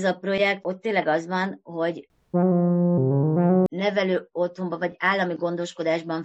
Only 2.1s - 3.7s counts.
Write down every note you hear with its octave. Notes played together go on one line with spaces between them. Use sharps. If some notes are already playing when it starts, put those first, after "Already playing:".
F3
F#3
F3
C3
C#3
D#3
F3
F#3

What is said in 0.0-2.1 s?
a projekt, ott tényleg az van, hogy